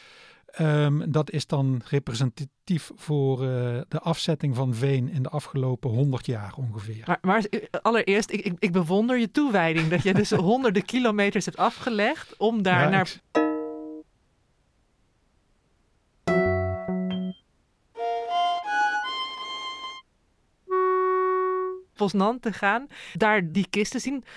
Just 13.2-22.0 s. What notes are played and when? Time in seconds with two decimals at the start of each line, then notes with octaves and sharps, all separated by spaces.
13.35 D#4 A#4 D#5 F5 B5
16.27 F3 F#3 F#4 E5
16.46 F#2
16.88 F#3
17.11 G7
17.97 A#4 F5
18.28 F5 C6
18.65 G#5 F#6
19.05 C6
19.40 C6
20.70 F#4